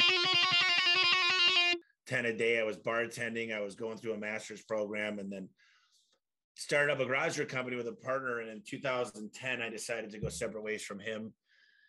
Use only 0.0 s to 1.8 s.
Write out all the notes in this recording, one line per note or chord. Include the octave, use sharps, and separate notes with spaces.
F4
F#4
F4
F#4
F4
F#4
F4
F#4
F4
F#4
F4
F#4
F4
F#4
F4
F#4
F4
F#4
F4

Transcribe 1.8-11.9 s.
10 a day. I was bartending. I was going through a master's program, and then started up a garage door company with a partner. And in 2010, I decided to go separate ways from him.